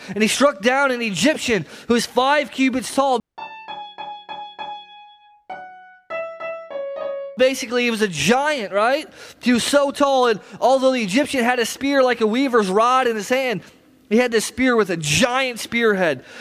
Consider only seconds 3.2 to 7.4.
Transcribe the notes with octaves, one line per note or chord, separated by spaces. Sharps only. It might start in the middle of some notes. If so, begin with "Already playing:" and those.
A5
G#5
G#5
G#5
G#5
F#5
E5
E5
C#5
D#5
C#5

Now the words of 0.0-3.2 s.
And he struck down an Egyptian who was five cubits tall.